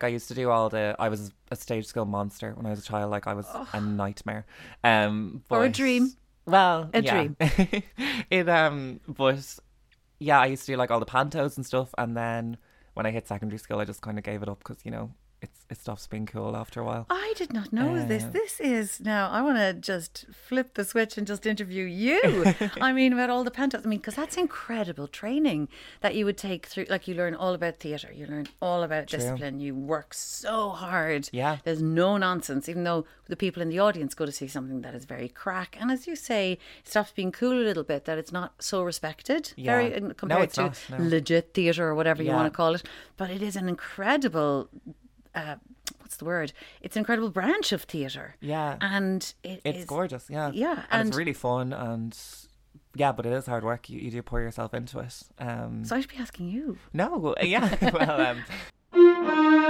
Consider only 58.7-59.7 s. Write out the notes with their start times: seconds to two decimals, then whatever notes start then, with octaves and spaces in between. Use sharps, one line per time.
58.94 F4
59.24 D#4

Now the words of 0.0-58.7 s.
I used to do all the, I was a stage school monster when I was a child. Like I was a nightmare. Um, Or a dream. Well, A yeah. it um, but yeah, I used to do like all the pantos and stuff, and then when I hit secondary school, I just kind of gave it up because you know it's it stops being cool after a while. I did not know this. Uh, This is now. I want to just flip the switch and just interview you. I mean, about all the pantos. I mean, because that's incredible training that you would take through. Like you learn all about theatre, you learn all about discipline. You work so hard. Yeah. there's no nonsense. Even though the people in the audience go to see something that is very crack, and as you say, it stops being cool a little bit. That it's not so respected. Yeah. Very No, compared it's to not, no. legit theatre or whatever you want to call it. But it is an incredible uh, what's the word? It's an incredible branch of theatre. Yeah. and it It's is- gorgeous, yeah, Yeah, and, and- it's really fun, and yeah, but it is hard work. You, you do pour yourself into it. Um, So I should be asking you. No, yeah. well, um,